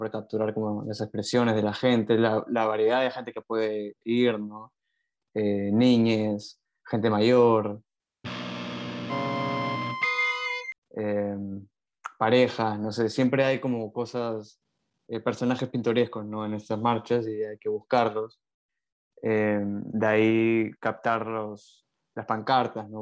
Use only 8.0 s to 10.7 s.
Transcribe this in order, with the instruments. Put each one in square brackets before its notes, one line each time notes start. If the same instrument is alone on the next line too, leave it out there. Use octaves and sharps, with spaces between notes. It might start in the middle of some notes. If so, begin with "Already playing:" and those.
[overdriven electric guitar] B1 A#2
[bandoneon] C#3 [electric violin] C6
[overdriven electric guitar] B4 [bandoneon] D#6 [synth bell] C7